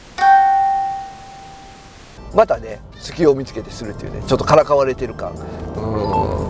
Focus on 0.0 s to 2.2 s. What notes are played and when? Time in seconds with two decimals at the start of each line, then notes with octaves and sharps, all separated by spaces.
0.18 F#4 G5